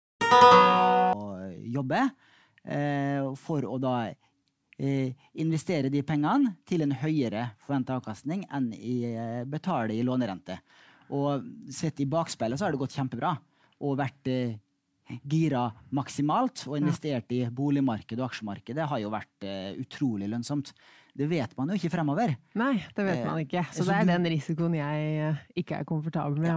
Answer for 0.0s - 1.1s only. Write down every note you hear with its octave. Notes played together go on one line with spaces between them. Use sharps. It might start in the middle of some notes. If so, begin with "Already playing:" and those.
A#4
B3
B3
F#3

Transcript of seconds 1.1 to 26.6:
jobbe. For å da investere de pengene til en høyere forventa avkastning enn jeg betaler i lånerente. Og sett i bakspeilet så har det gått kjempebra. Og vært gira maksimalt og investert i boligmarkedet og aksjemarkedet, det har jo vært uh, utrolig lønnsomt. Det vet man jo ikke fremover. Nei, det vet man ikke. Så, så det er den risikoen jeg uh, ikke er komfortabel med. Ja.